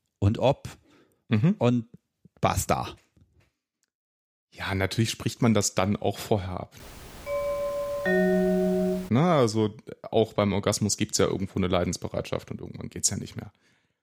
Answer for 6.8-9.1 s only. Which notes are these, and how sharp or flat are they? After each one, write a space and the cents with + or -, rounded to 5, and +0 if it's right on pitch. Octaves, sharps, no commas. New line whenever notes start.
D5 -45 C6 -15
F#3 +0 F#4 +0 D#5 +5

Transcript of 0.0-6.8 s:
und ob mhm. und basta. Ja, natürlich spricht man das dann auch vorher ab.